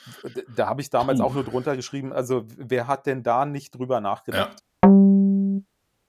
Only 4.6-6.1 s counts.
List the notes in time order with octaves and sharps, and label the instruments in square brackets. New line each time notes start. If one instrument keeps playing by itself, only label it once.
[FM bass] G3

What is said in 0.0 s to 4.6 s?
Da habe ich damals Puh. auch nur drunter geschrieben, also wer hat denn da nicht drüber nachgedacht?